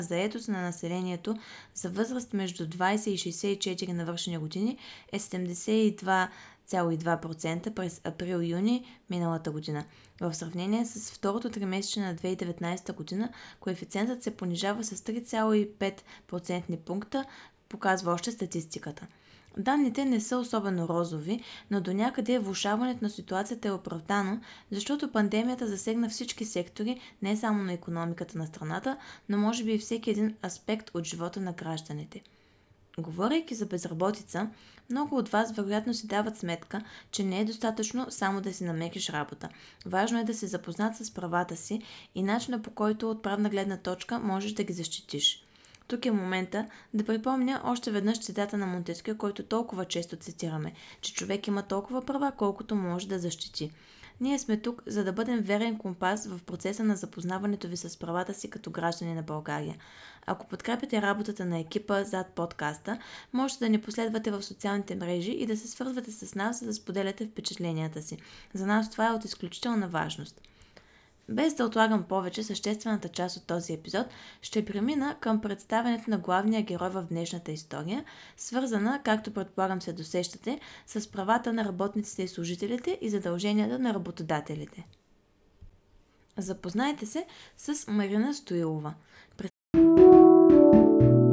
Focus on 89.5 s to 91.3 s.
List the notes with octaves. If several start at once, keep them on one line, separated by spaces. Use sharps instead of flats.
E4
F#4
E4
D4
A3
B2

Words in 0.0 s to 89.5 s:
заетост на населението за възраст между 20 и 64 навършени години е 72 3,2% през април-юни миналата година. В сравнение с второто тримесечие на 2019 година, коефициентът се понижава с 3,5% пункта, показва още статистиката. Данните не са особено розови, но до някъде влушаването на ситуацията е оправдано, защото пандемията засегна всички сектори, не само на економиката на страната, но може би и всеки един аспект от живота на гражданите– Говорейки за безработица, много от вас вероятно си дават сметка, че не е достатъчно само да си намериш работа. Важно е да се запознат с правата си и начина по който от правна гледна точка можеш да ги защитиш. Тук е момента да припомня още веднъж цитата на Монтескио, който толкова често цитираме, че човек има толкова права, колкото може да защити. Ние сме тук, за да бъдем верен компас в процеса на запознаването ви с правата си като граждани на България. Ако подкрепяте работата на екипа зад подкаста, можете да ни последвате в социалните мрежи и да се свързвате с нас, за да споделяте впечатленията си. За нас това е от изключителна важност. Без да отлагам повече съществената част от този епизод, ще премина към представянето на главния герой в днешната история, свързана, както предполагам се досещате, с правата на работниците и служителите и задълженията на работодателите. Запознайте се с Марина Стоилова. През